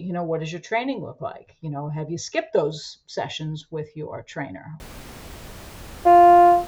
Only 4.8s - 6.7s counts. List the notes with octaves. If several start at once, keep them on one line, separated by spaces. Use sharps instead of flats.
F4